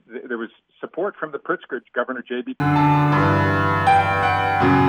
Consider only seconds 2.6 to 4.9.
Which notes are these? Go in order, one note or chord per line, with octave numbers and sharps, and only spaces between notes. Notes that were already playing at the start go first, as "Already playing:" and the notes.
Already playing: F#2 D3
A5
G2 E3
G5
F#5
F#2 C#3 F#3